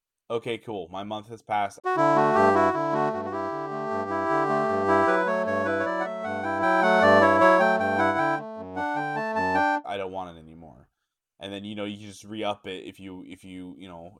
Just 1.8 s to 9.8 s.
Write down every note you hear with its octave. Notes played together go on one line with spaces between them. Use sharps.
F#4
D3 E4
A3 F#4
G2 G4
E4 F#4
D3 E4
A3 F#4
G2 F#4
F#4
E4 G4
D3
A3
G2
E4
D3
A3
G2
E4
F#3 B4
A3 C#5
G2 C#5
E4 B4
C#5
F#3 D5
F#5
A3 E5
G2 F#5
E4 G5
F#3 G5
A3 F#5
G2 D5
E4 C#5
F#3 C#5
A3 G5
G2 G5
E4 F#5
D3 G5
A3
F#2
D4 F#5
D3 G5
A3 A5
F#2 A5
D4 G5